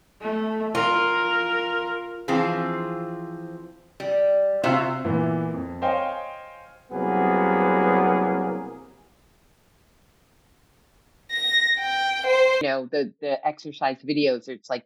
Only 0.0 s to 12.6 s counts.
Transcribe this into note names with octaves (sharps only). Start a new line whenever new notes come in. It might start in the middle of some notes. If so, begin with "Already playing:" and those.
A3
F4 A#4
E3 F3 C4 F4 G#4
G3
C3 F4 F#4 C5 E5 F5
A#2 E3 B3 E4
F2
C5 C#5 D#5 F5 G5 G#5
C2 F#3 A#3 B3 G#4
A#6
G5
C5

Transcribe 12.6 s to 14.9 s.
know, the the exercise videos. It's like